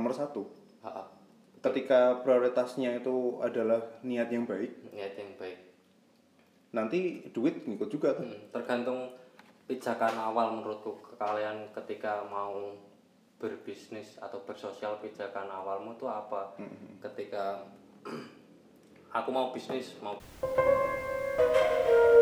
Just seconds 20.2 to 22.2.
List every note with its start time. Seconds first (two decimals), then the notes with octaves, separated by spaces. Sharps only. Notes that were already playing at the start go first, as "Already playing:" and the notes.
20.43 C5
20.58 C5
20.67 C#5
21.38 B4 D#5
21.54 C5
21.62 F5
21.70 B4
21.86 A#4 E5
22.04 D5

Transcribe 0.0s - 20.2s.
nomor satu. Ha, ha. Ketika prioritasnya itu adalah niat yang baik, niat yang baik nanti duit ngikut juga tuh. Hmm, tergantung pijakan awal menurutku ke kalian ketika mau berbisnis atau bersosial pijakan awalmu tuh apa ketika aku mau bisnis mau